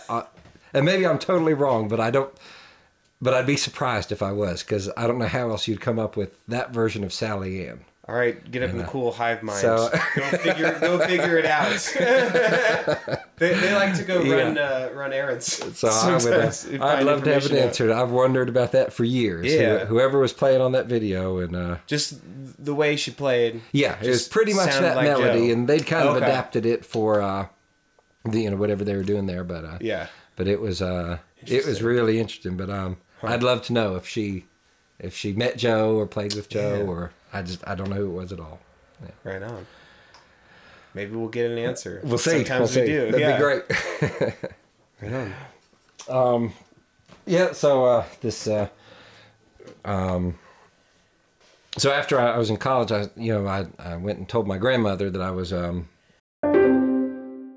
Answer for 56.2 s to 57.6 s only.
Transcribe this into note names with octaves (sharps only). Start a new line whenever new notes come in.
D4
G4
C4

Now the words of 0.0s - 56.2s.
Uh, and maybe I'm totally wrong, but I don't. But I'd be surprised if I was because I don't know how else you'd come up with that version of Sally Ann. All right, get up in the cool hive mind. so- go figure, go figure it out. they, they like to go Yeah. run uh, run errands. So I would, love to have an information out. answer. I've wondered about that for years. Yeah. Who- whoever was playing on that video, and uh, Just the way she played. yeah, it was pretty much that like melody, Joe. and they'd kind of Okay. adapted it for uh, the you know whatever they were doing there. But uh, Yeah. but it was uh, it was really interesting. But um, I'd love to know if she if she met Joe or played with Joe, Yeah. or I just I don't know who it was at all. Right on. Maybe we'll get an answer. We'll see. Sometimes we'll we see. do. That'd yeah. be great. Right on. Yeah, so uh, this, uh, um, so after I, I was in college, I you know I, I went and told my grandmother that I was um,